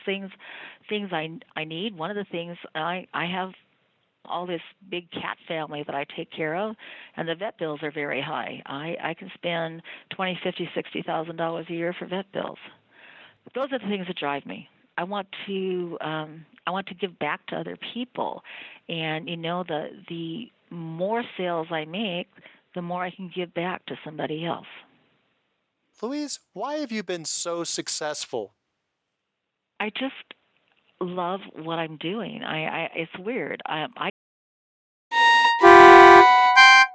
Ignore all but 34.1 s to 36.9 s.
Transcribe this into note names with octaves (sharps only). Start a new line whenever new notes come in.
A#5
F4 G4 F#5 B5
G5 C6 G6